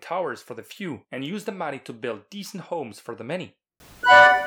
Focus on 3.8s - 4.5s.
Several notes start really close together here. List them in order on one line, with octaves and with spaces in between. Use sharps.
F#6 B5 F#5 D5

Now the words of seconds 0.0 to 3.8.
towers for the few and use the money to build decent homes for the many?